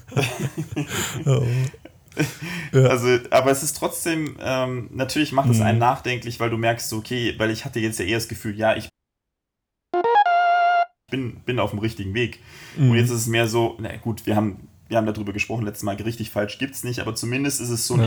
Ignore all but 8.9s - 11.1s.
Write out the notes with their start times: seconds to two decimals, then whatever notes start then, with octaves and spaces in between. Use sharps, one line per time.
9.94 F4
10.04 A#4
10.15 G#5
10.26 F5